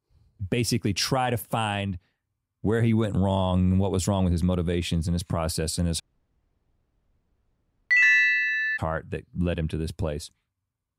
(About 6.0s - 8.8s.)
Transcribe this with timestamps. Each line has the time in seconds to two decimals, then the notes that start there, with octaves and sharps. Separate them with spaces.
7.91 B6
7.97 E7
8.02 A6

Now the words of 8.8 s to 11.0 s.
heart that led him to this place.